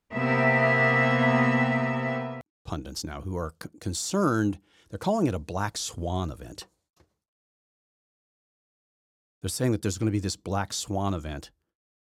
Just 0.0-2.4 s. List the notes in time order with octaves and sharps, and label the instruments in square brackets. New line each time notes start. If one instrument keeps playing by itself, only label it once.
[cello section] C3 A#3 B3 E5